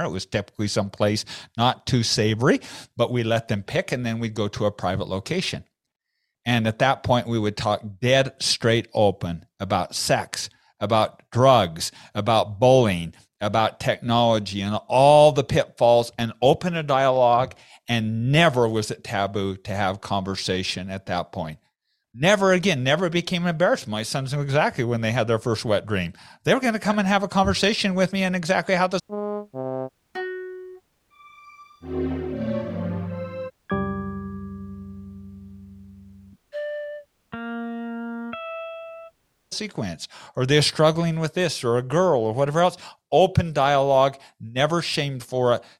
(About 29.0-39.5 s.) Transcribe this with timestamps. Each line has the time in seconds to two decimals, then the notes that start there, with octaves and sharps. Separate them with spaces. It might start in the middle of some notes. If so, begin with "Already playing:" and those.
29.10 G#3
29.55 C3
30.15 F#4
31.09 D6
31.80 E2 D#3 C4 F#4
32.27 A#2 A3 C#5 D5 G6
32.57 G2 F3
33.04 C5 E6
33.70 C#2 F#2 G3 D6 G#6
36.53 D5
37.33 A#3
38.33 E5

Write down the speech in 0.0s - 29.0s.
It was typically someplace not too savory, but we let them pick and then we'd go to a private location. And at that point, we would talk dead straight open about sex, about drugs, about bullying, about technology, and all the pitfalls, and open a dialogue. And never was it taboo to have conversation at that point. Never again, never became embarrassed. My sons knew exactly when they had their first wet dream. They were going to come and have a conversation with me and exactly how the